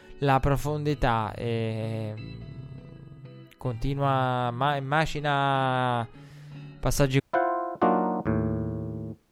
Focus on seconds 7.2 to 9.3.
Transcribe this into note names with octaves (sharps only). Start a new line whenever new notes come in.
E4 F4 C5 F#5
F#3 A#3 D4 D#4 F4 F#4
D#2 A2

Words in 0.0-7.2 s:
la profondità e continua ma immagina passaggi